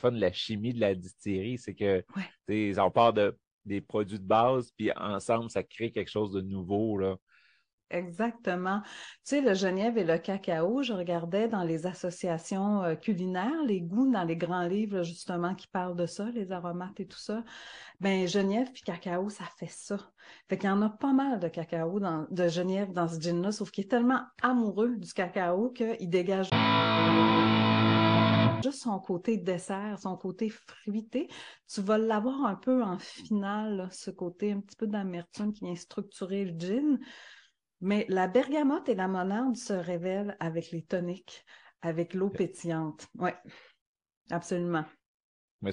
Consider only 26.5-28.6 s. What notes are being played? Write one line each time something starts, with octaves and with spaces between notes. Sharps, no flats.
A2 E3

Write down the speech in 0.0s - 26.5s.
fun de la chimie de la distillerie, c'est que ouais. on part de des produits de base, puis ensemble, ça crée quelque chose de nouveau. Là. Exactement. Tu sais, le Genève et le cacao, je regardais dans les associations euh, culinaires, les goûts dans les grands livres, justement, qui parlent de ça, les aromates et tout ça. Ben, Genève puis cacao, ça fait ça. Fait qu'il y en a pas mal de cacao dans, de Genève dans ce gin-là, sauf qu'il est tellement amoureux du cacao qu'il dégage